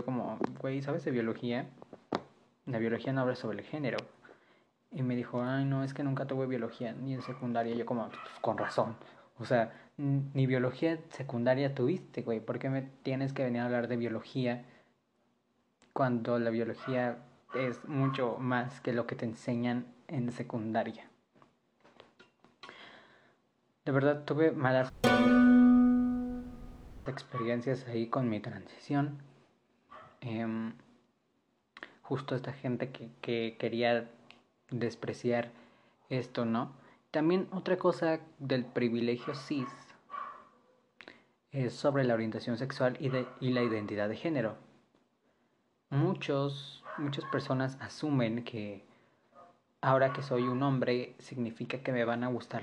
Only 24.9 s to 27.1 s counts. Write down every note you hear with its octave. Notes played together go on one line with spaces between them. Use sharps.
B3 D5